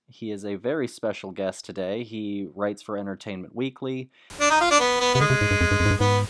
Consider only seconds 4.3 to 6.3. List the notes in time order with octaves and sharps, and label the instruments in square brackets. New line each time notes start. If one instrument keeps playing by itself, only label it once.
[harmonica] D4
D#4
F4
D4
B3
B3
[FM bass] C3 [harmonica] B3
[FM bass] D3 [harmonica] G#3
[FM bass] C3
G#2
G2
F2
G2
F2
G#2
G2
[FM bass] G#2 [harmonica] B3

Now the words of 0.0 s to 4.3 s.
He is a very special guest today. He writes for Entertainment Weekly,